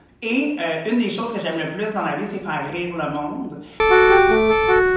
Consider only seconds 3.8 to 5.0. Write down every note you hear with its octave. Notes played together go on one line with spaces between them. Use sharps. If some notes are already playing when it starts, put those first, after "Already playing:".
Already playing: A4 D6
F#4
G4
A3
A4
F#4